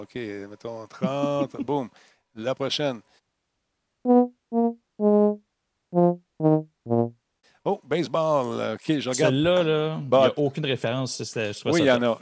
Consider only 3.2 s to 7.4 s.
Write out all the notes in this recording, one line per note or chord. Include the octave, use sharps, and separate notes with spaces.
B3
A#3
G#3
F3
D#3
A#2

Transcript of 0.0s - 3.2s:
OK, mettons 30. Boum. La prochaine.